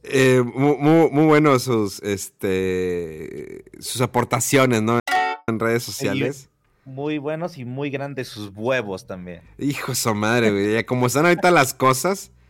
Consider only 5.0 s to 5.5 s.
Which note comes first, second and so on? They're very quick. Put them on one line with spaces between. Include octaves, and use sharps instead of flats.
C#4 F#4 A4